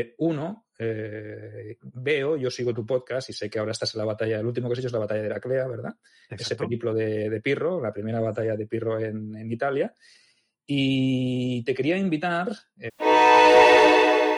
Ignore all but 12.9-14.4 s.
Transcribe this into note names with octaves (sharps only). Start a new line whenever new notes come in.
D#4 F#4 A4 B4 A5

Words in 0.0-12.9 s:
uno, eh, veo, yo sigo tu podcast y sé que ahora estás en la batalla, el último que has hecho es la batalla de Heraclea, ¿verdad? Ese periplo de, de Pirro, la primera batalla de Pirro en, en Italia. Y te quería invitar,